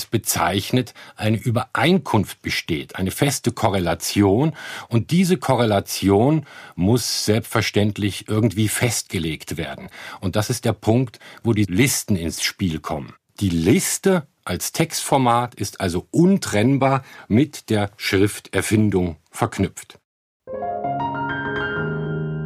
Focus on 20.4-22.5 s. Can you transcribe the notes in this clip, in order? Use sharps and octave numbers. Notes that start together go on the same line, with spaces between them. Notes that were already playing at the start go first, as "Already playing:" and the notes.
C5
G#3 C#5
F5
D#5
C#3 F5
A#5
G#3 F6
G6
G#3 G6
G6
F6
D#2 F6
D#2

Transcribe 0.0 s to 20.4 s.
bezeichnet, eine Übereinkunft besteht, eine feste Korrelation. Und diese Korrelation muss selbstverständlich irgendwie festgelegt werden. Und das ist der Punkt, wo die Listen ins Spiel kommen. Die Liste als Textformat ist also untrennbar mit der Schrifterfindung verknüpft.